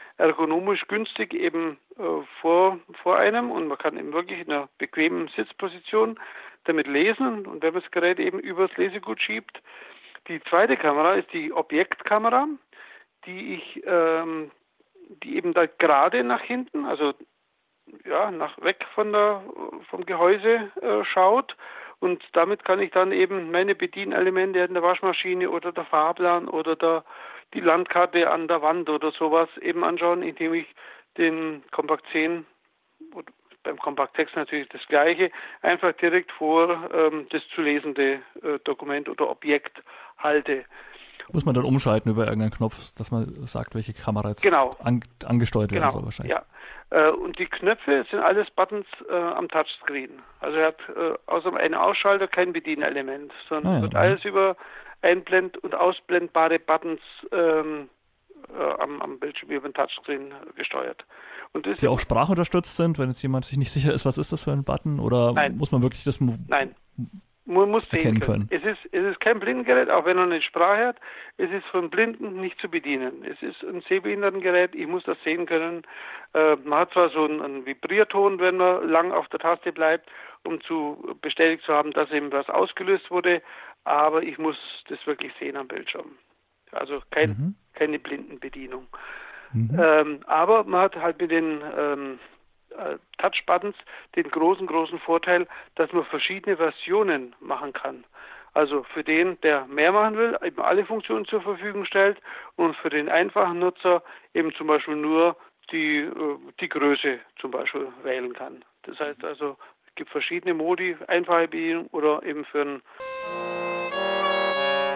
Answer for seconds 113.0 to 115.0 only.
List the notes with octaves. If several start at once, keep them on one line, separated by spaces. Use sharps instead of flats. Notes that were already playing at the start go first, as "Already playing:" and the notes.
Already playing: C5
A#2 F3 G#3
A#2 G3 C#5
C#5
C#3 G3